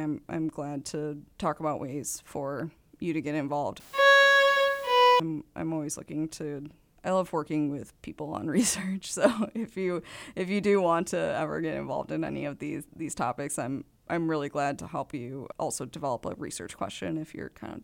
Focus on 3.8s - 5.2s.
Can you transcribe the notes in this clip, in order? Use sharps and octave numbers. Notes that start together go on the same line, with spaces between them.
C#5
B4